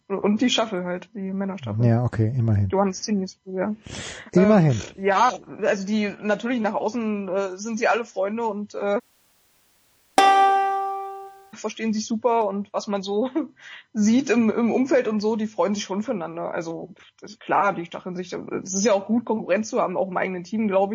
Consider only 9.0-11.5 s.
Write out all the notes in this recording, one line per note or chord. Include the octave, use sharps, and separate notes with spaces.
G4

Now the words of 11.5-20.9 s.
verstehen sich super und was man so sieht im, im Umfeld und so, die freuen sich schon füreinander. Also das ist klar, die stacheln sich. Es ist ja auch gut, Konkurrenz zu haben, auch im eigenen Team, glaube